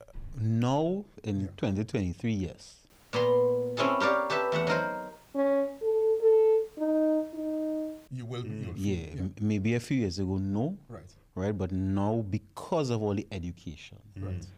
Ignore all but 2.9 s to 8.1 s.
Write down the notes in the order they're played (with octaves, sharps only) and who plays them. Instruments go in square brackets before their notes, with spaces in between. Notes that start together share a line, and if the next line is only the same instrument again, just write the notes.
[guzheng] A#2 B3 A#5 C6
C4 C#4 E4 G#4 A4
G4 A#4 C#5 D5 F5
G4 A4 B4 E5
E2 A3 E5 F#5
F#3 D#4 A#4 C5
[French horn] C#4
A4
A4
D#4
D#4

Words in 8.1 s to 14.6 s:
You will. You'll feel, Yeah, m- maybe a few years ago, no. Right. Right, but now because of all the education, Right.